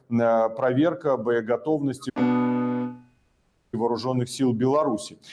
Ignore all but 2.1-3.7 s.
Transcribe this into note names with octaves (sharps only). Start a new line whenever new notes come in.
B2 B3 D4